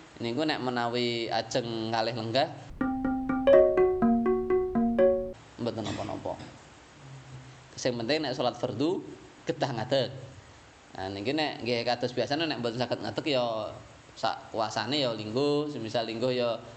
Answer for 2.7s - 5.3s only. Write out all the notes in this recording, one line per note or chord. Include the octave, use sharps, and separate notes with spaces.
C4
C4
C4
C#5
F#4 D#5
F#4
A#3
F#4
F#4
A#3
F#4 C#5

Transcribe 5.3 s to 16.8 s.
mboten napa-napa. Sing penting nek salat fardu kedah ngadeg. Nah niki nek nggih kados biasane nek mboten saged ngadeg ya sak kuasane ya linggo, semisal linggo ya